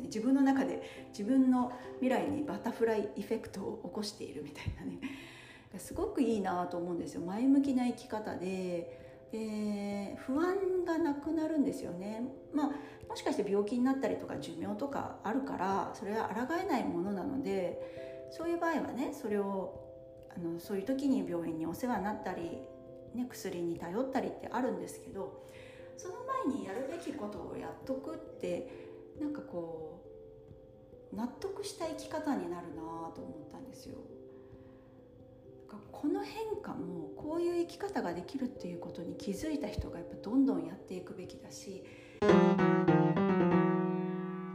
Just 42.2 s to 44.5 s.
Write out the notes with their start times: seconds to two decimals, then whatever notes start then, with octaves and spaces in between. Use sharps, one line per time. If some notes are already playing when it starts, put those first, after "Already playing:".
42.22 G#3
42.29 F3 G3
42.58 E3 F#3
42.88 D#3 F3
43.17 G3
43.29 F#3
43.40 F3
43.51 E3 F#3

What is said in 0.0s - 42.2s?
自分の中で自分の未来にバタフライエフェクトを起こしているみたいなね。すごくいいなと思うんですよ。前向きな生き方で。で不安がなくなるんですよね。まあもしかして病気になったりとか寿命とかあるからそれは抗えないものなのでそういう場合はねそれをあのそういう時に病院にお世話になったりね、薬に頼ったりってあるんですけどその前にやるべきことをやっとくってなんかこう納得した生き方になるなと思ったんですよ。この変化もこういう生き方ができるっていうことに気づいた人がやっぱどんどんやっていくべきだし